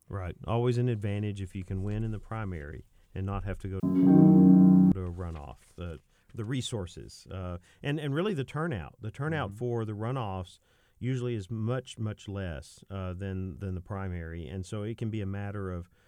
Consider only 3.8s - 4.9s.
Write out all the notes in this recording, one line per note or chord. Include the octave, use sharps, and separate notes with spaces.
F#2
D#3 F#3
F#2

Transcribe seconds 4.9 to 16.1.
to a runoff. The the resources uh, and and really the turnout. The turnout mm-hmm. for the runoffs usually is much much less uh, than than the primary, and so it can be a matter of